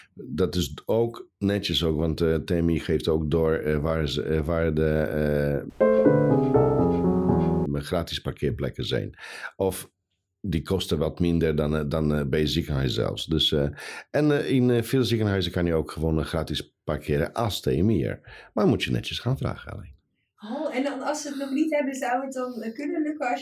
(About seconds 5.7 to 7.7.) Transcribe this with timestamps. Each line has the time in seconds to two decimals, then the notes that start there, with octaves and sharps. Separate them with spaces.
5.81 A3 C5
5.98 C5
6.05 D3 B4
6.29 C3 G#4
6.54 C2 A4
6.78 F2 G#4
7.04 F#3
7.29 E2